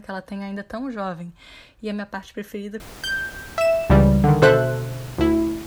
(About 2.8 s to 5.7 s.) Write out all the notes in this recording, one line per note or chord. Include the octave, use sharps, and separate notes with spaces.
G6
E5 E7
C#2 C#3 E3 G3
D3 D#3
B2 D3 A4 C5 E5 F#6
D2 E4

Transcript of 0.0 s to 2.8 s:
que ela tem ainda tão jovem, e a minha parte preferida